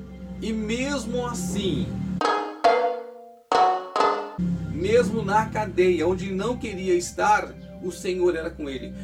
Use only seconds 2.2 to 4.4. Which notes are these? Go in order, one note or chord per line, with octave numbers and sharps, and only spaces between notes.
D#4 G#4
A#3 B4 F5
F#3 F#4
G#3 D4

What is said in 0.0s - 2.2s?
E mesmo assim,